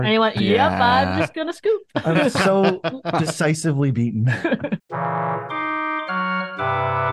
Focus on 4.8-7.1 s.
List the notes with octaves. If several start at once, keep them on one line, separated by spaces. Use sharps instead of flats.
A#2 C#3 E3
D#4 C6 D6
F#3 C#5 F#5 F6
G2 C3 B4 E5 F#5 D6